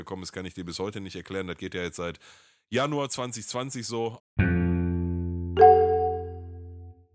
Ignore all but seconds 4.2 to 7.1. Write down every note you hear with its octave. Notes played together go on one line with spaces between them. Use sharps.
F2
G4 A4 F#5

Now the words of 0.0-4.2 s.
gekommen ist, kann ich dir bis heute nicht erklären. Das geht ja jetzt seit Januar 2020 so.